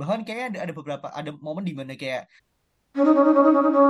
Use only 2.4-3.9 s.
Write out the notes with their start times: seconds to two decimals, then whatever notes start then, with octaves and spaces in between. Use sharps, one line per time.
2.96 C#4
3.05 D#4
3.15 C#4
3.24 D#4
3.34 C#4
3.43 D#4
3.53 C#4
3.62 D#4
3.72 C#4